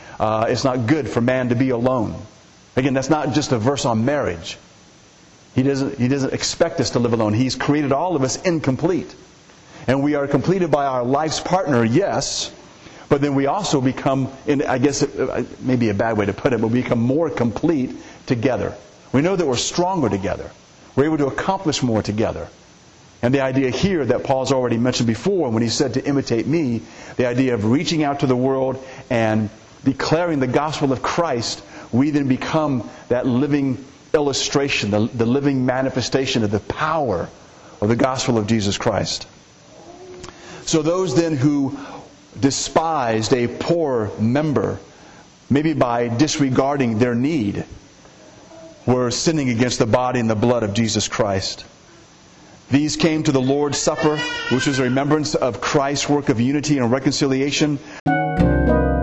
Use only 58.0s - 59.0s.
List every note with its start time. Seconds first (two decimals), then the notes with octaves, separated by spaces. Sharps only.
58.06 D#3 C#4 F#5
58.37 C2 C3 F3 D4 C5
58.67 A#3 B4 D#5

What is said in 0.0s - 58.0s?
uh, it's not good for man to be alone. Again, that's not just a verse on marriage. He doesn't, he doesn't expect us to live alone. He's created all of us incomplete. And we are completed by our life's partner, yes, but then we also become, in, I guess it uh, may be a bad way to put it, but we become more complete together. We know that we're stronger together. We're able to accomplish more together. And the idea here that Paul's already mentioned before when he said to imitate me, the idea of reaching out to the world and declaring the gospel of Christ, we then become that living illustration, the, the living manifestation of the power of the gospel of Jesus Christ. So those then who despised a poor member, maybe by disregarding their need, were sinning against the body and the blood of Jesus Christ. These came to the Lord's Supper, which was a remembrance of Christ's work of unity and reconciliation